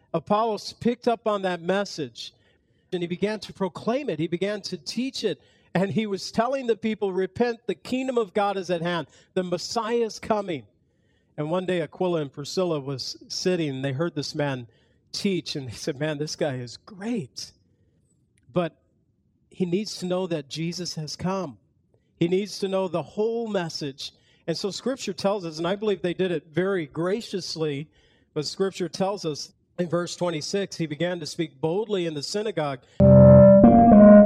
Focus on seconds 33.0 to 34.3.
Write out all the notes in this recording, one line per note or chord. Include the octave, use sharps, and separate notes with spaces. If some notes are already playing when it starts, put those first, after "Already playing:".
Already playing: F2 C3 G3
A#3
G#3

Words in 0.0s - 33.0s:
Apollos picked up on that message and he began to proclaim it. He began to teach it. And he was telling the people, repent, the kingdom of God is at hand. The Messiah is coming. And one day Aquila and Priscilla was sitting they heard this man teach and they said, Man, this guy is great. But he needs to know that Jesus has come. He needs to know the whole message. And so scripture tells us, and I believe they did it very graciously, but scripture tells us in verse 26, he began to speak boldly in the synagogue.